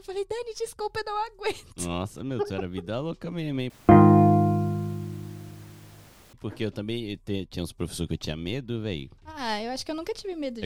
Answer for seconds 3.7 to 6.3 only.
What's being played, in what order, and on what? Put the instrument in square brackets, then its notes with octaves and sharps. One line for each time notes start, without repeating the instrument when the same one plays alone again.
[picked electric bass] G#2 D#3 [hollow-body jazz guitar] F4